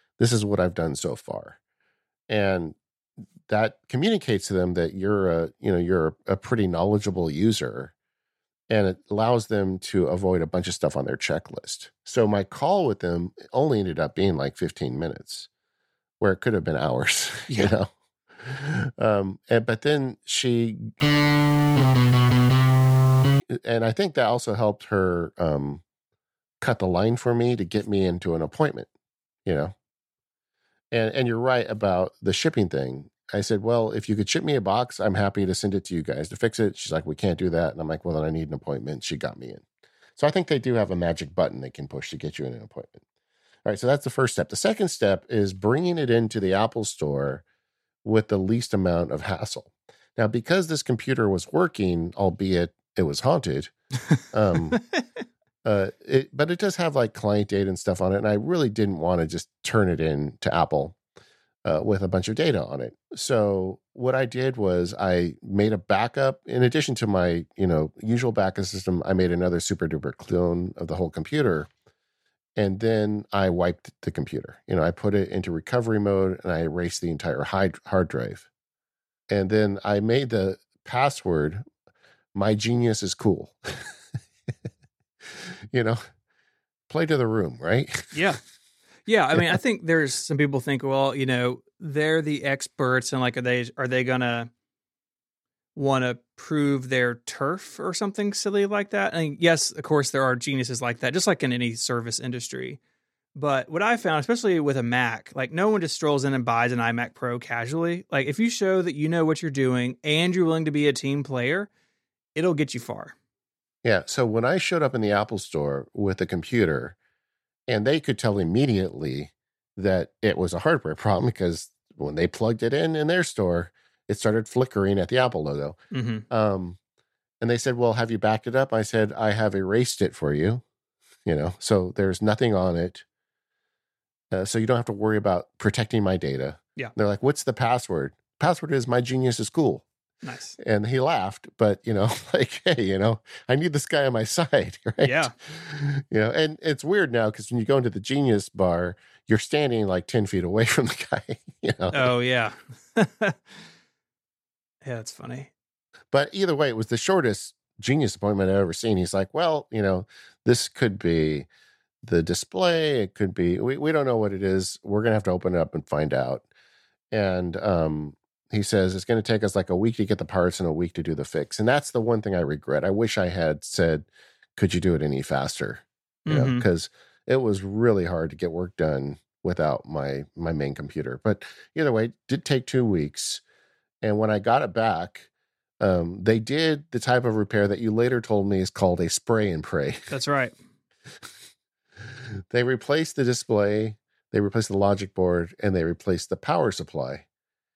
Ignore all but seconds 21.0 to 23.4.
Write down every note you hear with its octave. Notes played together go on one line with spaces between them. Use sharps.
D3
C3
B2
B2
B2
C3
C#3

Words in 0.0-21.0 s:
This is what I've done so far," and that communicates to them that you're a you know you're a pretty knowledgeable user, and it allows them to avoid a bunch of stuff on their checklist. So my call with them only ended up being like 15 minutes, where it could have been hours. Yeah. You know. Um, and but then she,